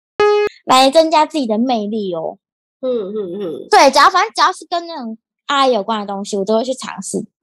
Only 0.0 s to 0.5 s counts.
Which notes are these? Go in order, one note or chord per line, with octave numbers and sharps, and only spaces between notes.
G#4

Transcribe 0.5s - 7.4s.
来增加自己的魅力哦。嗯嗯嗯，对，只要反正只要是跟那种爱有关的东西，我都会去尝试。